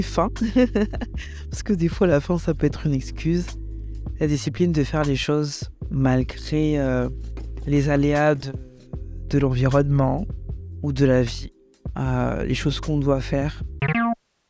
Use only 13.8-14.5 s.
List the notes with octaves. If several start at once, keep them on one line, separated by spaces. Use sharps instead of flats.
C#3
D#3
A#3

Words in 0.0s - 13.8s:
faim. Parce que des fois, la faim, ça peut être une excuse. La discipline de faire les choses malgré euh, les aléas de, l'environnement ou de la vie. Euh, les choses qu'on doit faire,